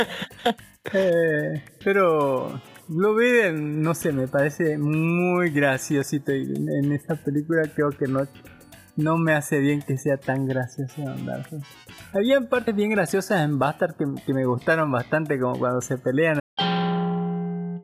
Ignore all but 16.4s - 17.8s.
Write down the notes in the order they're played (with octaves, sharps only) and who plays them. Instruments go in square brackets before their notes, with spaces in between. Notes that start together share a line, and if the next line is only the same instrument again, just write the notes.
[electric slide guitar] F3 G#4 G5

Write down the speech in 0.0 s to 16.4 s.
Eh, pero Blue Beetle, no sé, me parece muy graciosito. Y en, en esta película creo que no, no me hace bien que sea tan gracioso. Don Darjo. Había partes bien graciosas en Bastard que, que me gustaron bastante, como cuando se pelean